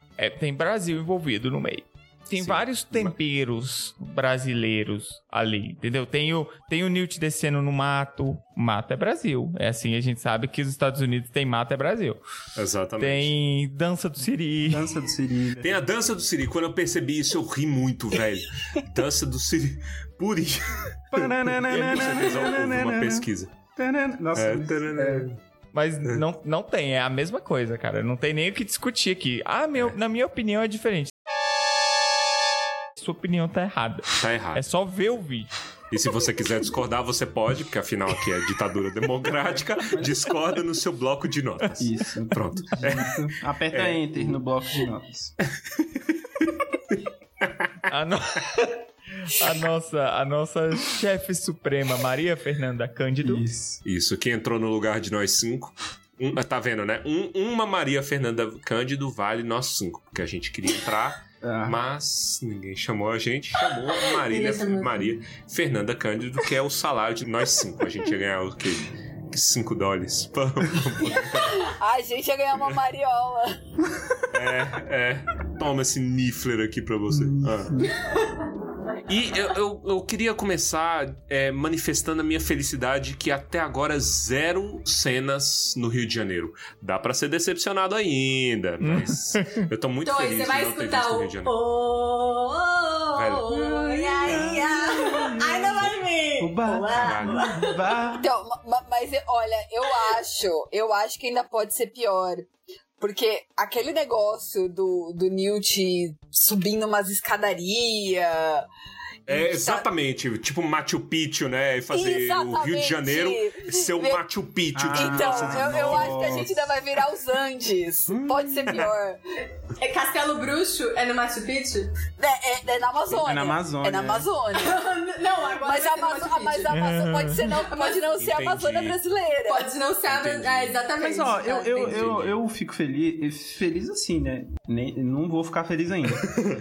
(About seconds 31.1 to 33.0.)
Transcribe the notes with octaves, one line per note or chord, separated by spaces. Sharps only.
C#5 D5 G#5 A5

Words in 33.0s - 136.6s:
Sua opinião tá errada. Tá errado. É só ver o vídeo. E se você quiser discordar, você pode, porque afinal aqui é ditadura democrática. Discorda no seu bloco de notas. Isso. Pronto. Isso. Aperta É. Enter no bloco de notas. A, no- a nossa, a nossa chefe suprema, Maria Fernanda Cândido. Isso. Isso, que entrou no lugar de nós cinco. Um- tá vendo, né? Um- uma Maria Fernanda Cândido vale nós cinco, porque a gente queria entrar, Ah, mas ninguém chamou a gente, chamou a Marília. Maria Fernanda Cândido, que é o salário de nós cinco. A gente ia ganhar o quê? Cinco dólares. A gente ia ganhar uma mariola. É, é. Toma esse Niffler aqui pra você. Ah. E eu, eu, eu queria começar é, manifestando a minha felicidade que até agora zero cenas no Rio de Janeiro. Dá pra ser decepcionado ainda, mas eu tô muito Então feliz você vai de não ter escutar visto o. Rio de Janeiro. Oh, oh, oh, ia, ia. Ainda vai vir. Oba. Caralho. Vá. Então, ma- ma- mas olha, eu acho, eu acho que ainda pode ser pior. Porque aquele negócio do, do Newt subindo umas escadarias. É exatamente, tipo Machu Picchu, né? E fazer o Rio de Exatamente. Janeiro ser o Machu Picchu de Ah, Então, 1919. eu, eu acho que a gente ainda vai virar os Andes. Pode ser pior. É Castelo Bruxo? É no Machu Picchu? É, é- é na Amazônia. É na Amazônia, É na. Amazônia. não, agora Mas vai a mas a Amazônia pode, ser não, pode não ser a. Amazônia brasileira. Pode não ser a... É, exatamente. Mas ó, eu, eu, eu, eu fico feliz, feliz assim, né? Nem, não vou ficar feliz ainda.